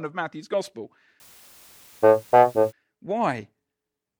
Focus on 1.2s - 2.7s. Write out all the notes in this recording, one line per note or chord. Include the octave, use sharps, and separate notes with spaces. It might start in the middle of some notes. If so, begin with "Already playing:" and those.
A2
B2
A2